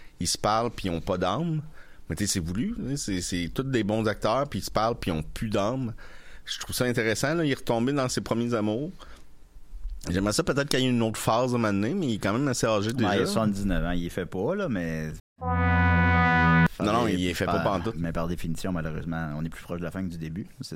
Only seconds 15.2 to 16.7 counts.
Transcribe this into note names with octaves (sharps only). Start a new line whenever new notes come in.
F2 B3
E2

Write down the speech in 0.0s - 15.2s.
ils se parlent puis ils ont pas d'âme mais tu sais c'est voulu c'est c'est tous des bons acteurs puis ils se parlent puis ils ont plus d'âme je trouve ça intéressant là il est retombé dans ses premiers amours J'aimerais ça peut-être qu'il y ait une autre phase à un moment donné, mais il est quand même assez âgé déjà. Ouais, il a 79 ans, il est fait pas, là, mais.